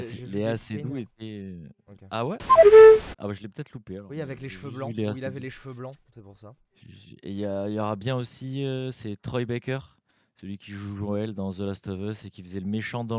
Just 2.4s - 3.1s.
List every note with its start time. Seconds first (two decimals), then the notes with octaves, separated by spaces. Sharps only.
2.50 C6
2.57 E5
2.64 G#4
2.71 A4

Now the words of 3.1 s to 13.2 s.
Ah bah je l'ai peut-être loupé alors. Oui, avec les cheveux blancs. Léa il avait les cheveux blancs, c'est pour ça. Et il y, a- il y aura bien aussi, euh, c'est Troy Baker, celui qui joue Joel dans The Last of Us et qui faisait le méchant dans